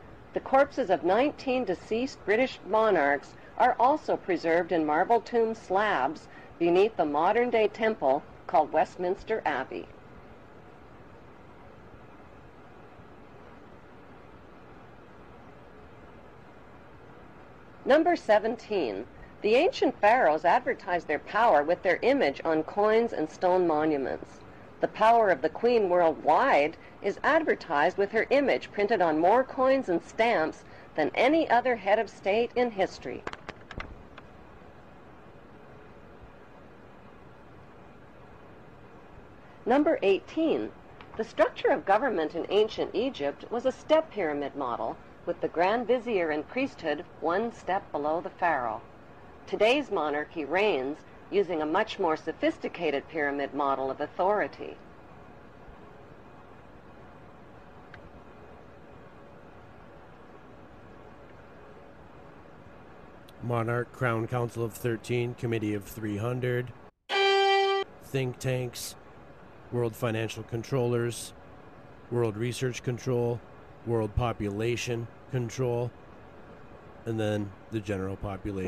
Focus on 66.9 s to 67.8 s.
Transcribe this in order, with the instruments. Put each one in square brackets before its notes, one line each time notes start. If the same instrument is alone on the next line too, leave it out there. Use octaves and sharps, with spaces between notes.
[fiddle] G4